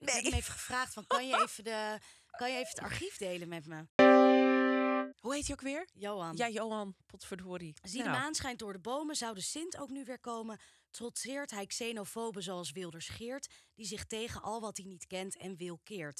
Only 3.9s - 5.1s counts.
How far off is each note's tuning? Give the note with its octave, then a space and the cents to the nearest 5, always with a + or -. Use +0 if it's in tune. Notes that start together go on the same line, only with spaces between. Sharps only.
C4 +0 G4 +0 D5 +0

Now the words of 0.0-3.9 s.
Ik Nee. heb hem even gevraagd van kan je even, de, kan je even het archief delen met me?